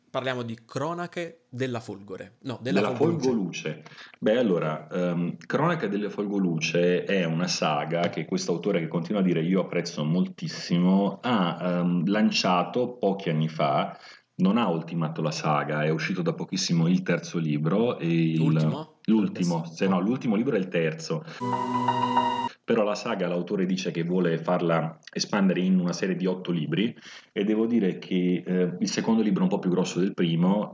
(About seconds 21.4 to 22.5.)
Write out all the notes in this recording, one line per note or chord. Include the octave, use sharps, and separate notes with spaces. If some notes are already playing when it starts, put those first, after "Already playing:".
Already playing: B2 G3 B3 B5
A#5
B5
A#5
B5
A#5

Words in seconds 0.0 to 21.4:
Parliamo di Cronache della Folgore. No, della, della Folgoluce. Beh, allora, um, Cronache delle Folgoluce è una saga che questo autore che continua a dire io apprezzo moltissimo ha um, lanciato pochi anni fa non ha ultimato la saga, è uscito da pochissimo il terzo libro. E l'ultimo? Il, l'ultimo, se no, l'ultimo libro è il terzo,